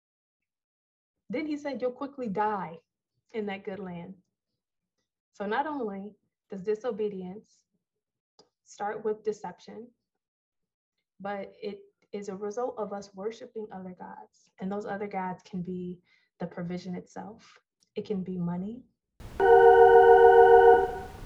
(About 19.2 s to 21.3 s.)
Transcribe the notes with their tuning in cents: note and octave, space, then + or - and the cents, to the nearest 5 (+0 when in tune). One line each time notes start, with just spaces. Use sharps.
G4 -15 A#4 +0 F#5 +0